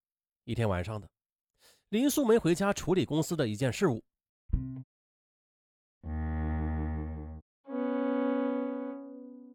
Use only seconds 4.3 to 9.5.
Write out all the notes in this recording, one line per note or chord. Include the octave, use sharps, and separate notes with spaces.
C3
D#2
B3 C#4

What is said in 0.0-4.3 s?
一天晚上的，林素梅回家处理公司的一件事务，